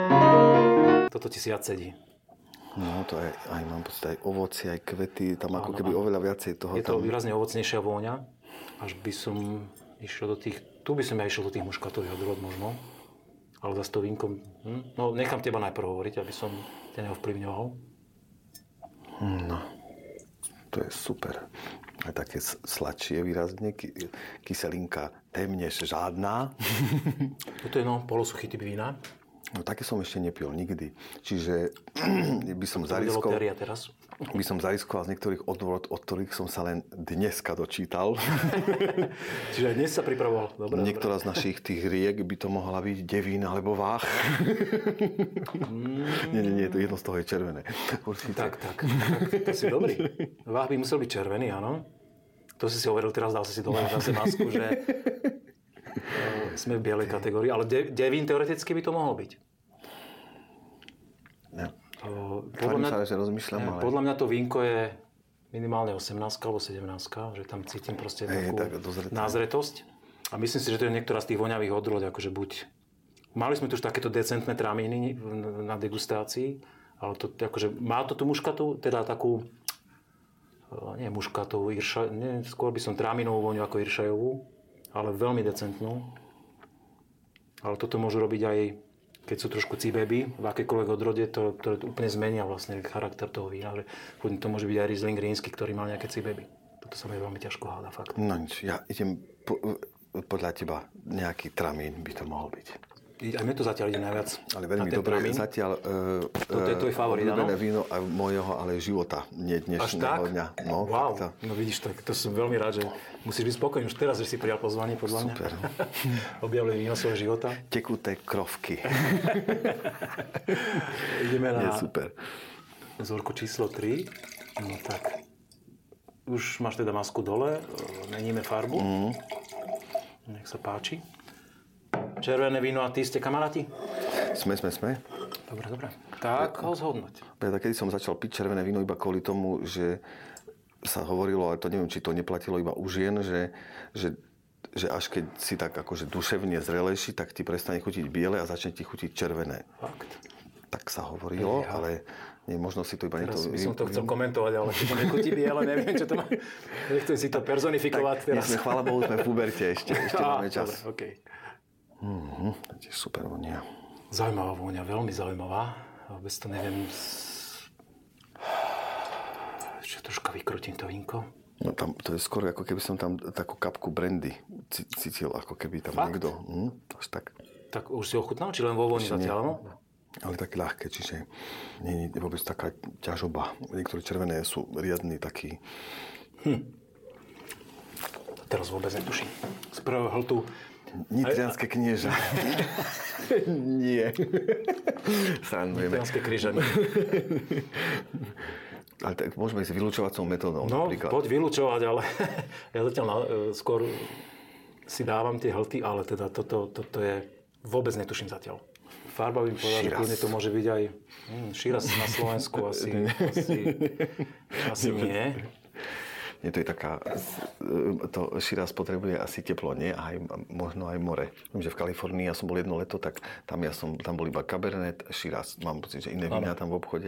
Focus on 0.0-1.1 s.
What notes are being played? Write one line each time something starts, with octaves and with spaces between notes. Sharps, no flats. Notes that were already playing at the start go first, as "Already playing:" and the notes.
Already playing: F#3
C#3 F4
D#4
A#3
A#3 F4
D#3
F4
F#4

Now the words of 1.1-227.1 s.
toto ti si viac sedí. No, to je, aj mám pocit, aj ovoci, aj kvety, tam ako keby oveľa viacej toho Je to tam. výrazne ovocnejšia vôňa. Až by som išiel do tých... Tu by som ja išiel do tých muškatových odrôd možno. Ale zase to vínko... Hm? No, nechám teba najprv hovoriť, aby som ťa neovplyvňoval. No, to je super. Aj také sladšie výrazne, ky- kyselinka témnež žádná. Toto je no, polosuchý typ vína. No také som ešte nepil nikdy. Čiže by som zariskoval, teraz. by som zariskoval z niektorých odvorod, od ktorých som sa len dneska dočítal. Čiže dnes sa pripravoval. Dobre, Niektorá z našich tých riek by to mohla byť devín alebo váh. nie, nie, nie, to jedno z toho je červené. Určite. Tak, tak, tak, to si dobrý. Váh by musel byť červený, áno. To si si overil teraz, dal si si dole zase masku, že sme v bielej kategórii. Ale de, devín teoreticky by to mohol byť. Ne. O, Tvarím sa, že rozmýšľam, ne, ale... podľa mňa to vínko je minimálne 18 alebo 17, že tam cítim proste Hej, takú tak názretosť. A myslím si, že to je niektorá z tých voňavých odrôd, akože buď... Mali sme tu už takéto decentné tramíny na degustácii, ale to akože má to tú muškatu, teda takú e, nie muškatovú, irša, nie, skôr by som tráminovú voňu ako iršajovú, ale veľmi decentnú. Ale toto môžu robiť aj keď sú trošku cibeby, v akékoľvek odrode, to, to úplne zmenia vlastne charakter toho vína. Že to môže byť aj Riesling rínsky, ktorý mal nejaké cibeby. Toto sa mi veľmi ťažko háda, fakt. No nič, ja idem po, podľa teba nejaký tramín by to mohol byť. Aj mne to zatiaľ ide najviac. Ale veľmi dobre, zatiaľ uh, Toto je tvoj favorit, áno? Víno aj mojho, ale života, nie dnešného dňa. No, wow. tak No vidíš, tak to som veľmi rád, že musíš byť spokojný už teraz, že si prijal pozvanie, podľa mňa. Super. Objavili víno svojho života. tekuté krovky. Ideme Je na super. vzorku číslo 3. No tak. Už máš teda masku dole, e, meníme farbu. Mhm. Nech sa páči. Červené víno a ty ste kamaráti? Sme, sme, sme. Dobre, dobre. Tak ho zhodnoť. Ja kedy som začal piť červené víno iba kvôli tomu, že sa hovorilo, ale to neviem, či to neplatilo iba u žien, že, že, že až keď si tak akože duševne zrelejší, tak ti prestane chutiť biele a začne ti chutiť červené. Fakt. Tak sa hovorilo, Ja. ale nie, možno si to iba Teraz niekto... by som to chcel komentovať, ale keď nechutí biele, neviem, čo to má. Nechcem si to personifikovať tak, teraz. my sme, chvála Bohu, sme v puberte ešte, ešte máme čas. Dobre, okay. Mhm, tiež super vonia. Zaujímavá vôňa, veľmi zaujímavá. Vôbec to neviem... Ešte troška vykrutím to vínko. No tam, to je skoro ako keby som tam takú kapku brandy cítil, ako keby tam Fakt? niekto... Hm, až tak. Tak už si ochutnal, či len vo nie. zatiaľ, no? Ale také ľahké, čiže nie je vôbec taká ťažoba. Niektoré červené sú riadny taký... Teraz vôbec netuším. Z prvého hltu Nitrianské knieža. nie. Srandujeme. Nitrianské križanie. Ale tak môžeme ísť vylúčovacou metódou No, napríklad. poď vylúčovať, ale ja zatiaľ na, skôr si dávam tie hlty, ale teda toto, toto je... Vôbec netuším zatiaľ. Farba by mi povedala, že kľudne to môže byť aj... Hm, širaz na Slovensku asi, asi, asi nie. Nie, to je taká... To Širaz potrebuje asi teplo, nie? A aj, možno aj more. Viem, že v Kalifornii ja som bol jedno leto, tak tam ja som, tam bol iba Cabernet, Širaz. Mám pocit, že iné vína tam v obchode